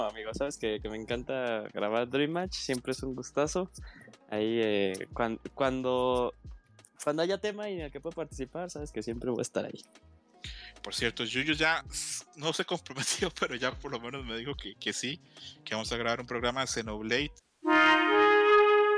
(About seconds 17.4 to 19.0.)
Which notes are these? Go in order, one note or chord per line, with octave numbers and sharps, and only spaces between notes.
D#4 F4
G#4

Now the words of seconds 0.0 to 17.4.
amigo, sabes que, que me encanta grabar Dream Match, siempre es un gustazo. Ahí, eh, cuan- cuando, cuando haya tema y en el que pueda participar, sabes que siempre voy a estar ahí. Por cierto, Yuyo ya no se comprometió, pero ya por lo menos me dijo que, que sí, que vamos a grabar un programa de Xenoblade,